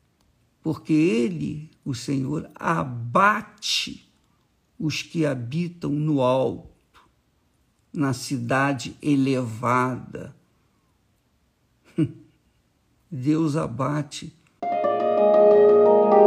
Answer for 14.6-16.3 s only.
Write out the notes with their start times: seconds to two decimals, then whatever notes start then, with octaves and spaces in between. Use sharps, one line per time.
14.62 F5
14.72 D#5
14.84 A#2 D5
15.00 A#2 D#5
15.17 G#3 D#5
15.34 F3 D#5
15.51 A#2 D#5
15.68 A#2 D#5
15.85 G#3 A#4
16.02 G#3
16.11 G4